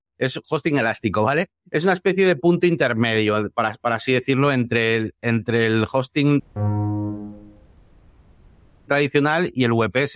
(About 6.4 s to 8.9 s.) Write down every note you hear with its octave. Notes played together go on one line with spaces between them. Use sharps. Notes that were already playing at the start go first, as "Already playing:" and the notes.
G#2